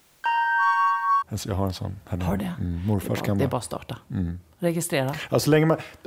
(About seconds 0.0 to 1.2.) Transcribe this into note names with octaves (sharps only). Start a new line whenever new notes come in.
A#5 G6
C#6
C#6